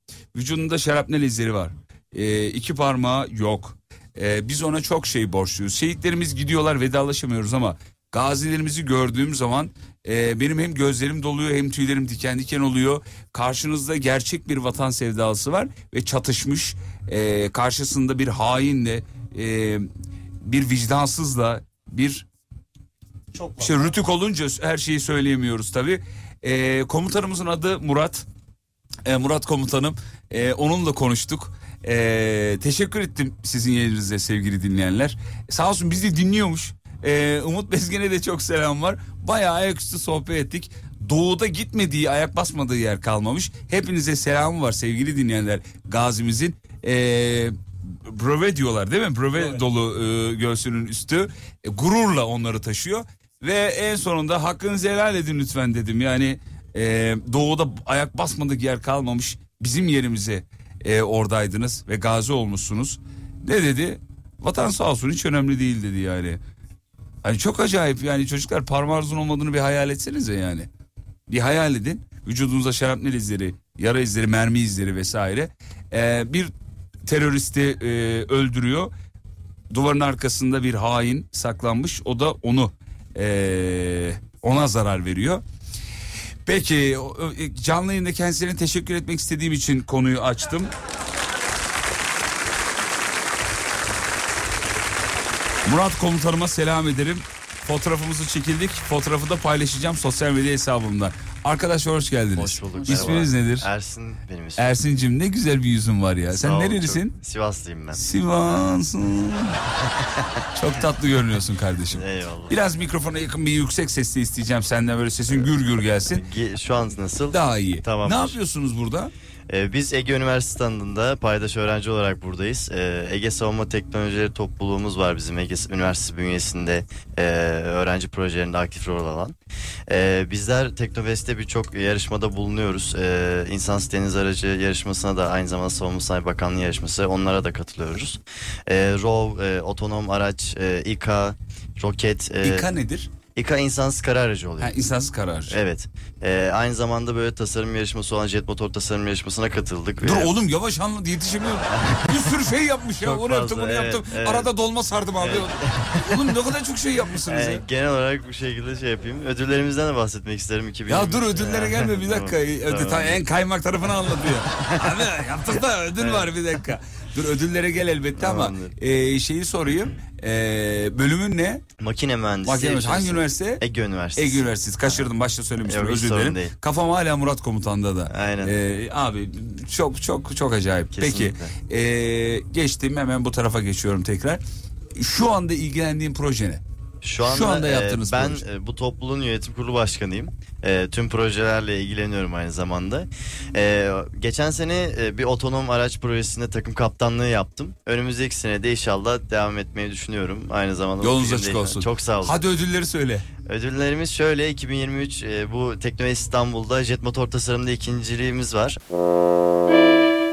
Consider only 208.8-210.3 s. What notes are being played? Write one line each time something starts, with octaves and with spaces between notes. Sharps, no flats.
F2
E4 D5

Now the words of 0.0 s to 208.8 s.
Vücudunda şarapnel izleri var. Ee, iki parmağı yok. Ee, biz ona çok şey borçluyuz. Şehitlerimiz gidiyorlar vedalaşamıyoruz ama gazilerimizi gördüğüm zaman e, benim hem gözlerim doluyor hem tüylerim diken diken oluyor. Karşınızda gerçek bir vatan sevdalısı var ve çatışmış e, karşısında bir hainle e, bir vicdansızla bir işte rütük olunca her şeyi söyleyemiyoruz tabi. komutanımızın adı Murat. E, Murat komutanım. E, onunla konuştuk. E, teşekkür ettim sizin yerinize sevgili dinleyenler. Sağ olsun bizi dinliyormuş. E, Umut Bezgin'e de çok selam var. Bayağı ayaküstü sohbet ettik. Doğuda gitmediği, ayak basmadığı yer kalmamış. Hepinize selamı var sevgili dinleyenler. Gazimizin e, bröve diyorlar değil mi? Bröve dolu e, göğsünün üstü. E, gururla onları taşıyor. Ve en sonunda hakkınızı helal edin lütfen dedim. Yani e, doğuda ayak basmadık yer kalmamış. Bizim yerimize e, oradaydınız ve gazi olmuşsunuz. Ne dedi? Vatan sağ olsun hiç önemli değil dedi yani. Hani çok acayip yani çocuklar parmağınızın olmadığını bir hayal etsenize yani. Bir hayal edin. Vücudunuza şarapnel izleri, yara izleri, mermi izleri vesaire. Ee, bir teröristi e, öldürüyor. Duvarın arkasında bir hain saklanmış. O da onu e, ona zarar veriyor. Peki o- canlı yayında kendisine teşekkür etmek istediğim için konuyu açtım. Murat komutanıma selam ederim. Fotoğrafımızı çekildik. Fotoğrafı da paylaşacağım sosyal medya hesabımda. Arkadaşlar hoş geldiniz. Hoş bulduk. İsminiz merhaba. nedir? Ersin benim ismim. Ersin'cim ne güzel bir yüzün var ya. Sağ Sen ol, nerelisin? çok- Sivaslıyım ben. Sivas. Çok tatlı görünüyorsun kardeşim. Eyvallah. Biraz mikrofona yakın bir yüksek sesle isteyeceğim senden böyle sesin gür gür gelsin. Ge- Şu an nasıl? Daha iyi. Tamam. Ne yapıyorsunuz burada? Ee, biz Ege Üniversitesi standında paydaş öğrenci olarak buradayız. Ee, Ege Savunma Teknolojileri topluluğumuz var bizim Ege Üniversitesi bünyesinde e, öğrenci projelerinde aktif rol alan. Ee, bizler Teknofest'te birçok yarışmada bulunuyoruz. Ee, İnsansız Deniz Aracı yarışmasına da aynı zamanda Savunma Sanayi Bakanlığı yarışması onlara da katılıyoruz. Ee, ROV, e, otonom araç, e, İKA, roket. e, İKA nedir? İKA insansız kara aracı oluyor. Ha, insansız kara aracı. Evet. Ee, aynı zamanda böyle tasarım yarışması olan jet motor tasarım yarışmasına katıldık. Dur Ee, oğlum yavaş anlat yetişemiyorum. bir sürü şey yapmış ya. Çok Onu yaptım fazla, bunu evet, yaptım. evet. Arada dolma sardım abi. oğlum ne kadar çok şey yapmışsınız ya. genel olarak bu şekilde şey yapayım. Ödüllerimizden de bahsetmek isterim. 2020. Ya dur ödüllere gelme bir dakika. Ödül, tamam. En kaymak tarafını anlatıyor. Abi yaptık da ödül var bir dakika. Dur ödüllere gel elbette ama e, şeyi sorayım. E, bölümün ne? Makine mühendisi. Makine mühendisi. Hangi üniversite? Ege Üniversitesi. Ege Üniversitesi. Kaçırdım başta söylemiştim Yok, hiç özür sorun dilerim. değil. Kafam hala Murat Komutan'da da. Aynen. E, abi çok çok çok acayip. Kesinlikle. Peki e, geçtim hemen bu tarafa geçiyorum tekrar. Şu anda ilgilendiğin proje ne? Şu anda, Şu anda e, yaptığınız ben proje. e, bu topluluğun yönetim kurulu başkanıyım. E, tüm projelerle ilgileniyorum aynı zamanda. E, geçen sene e, bir otonom araç projesinde takım kaptanlığı yaptım. Önümüzdeki sene de inşallah devam etmeyi düşünüyorum. Aynı zamanda Yolunuz açık olsun. Çok sağ olun. Hadi ödülleri söyle. Ödüllerimiz şöyle 2023 e, bu Tekno İstanbul'da jet motor tasarımında ikinciliğimiz var.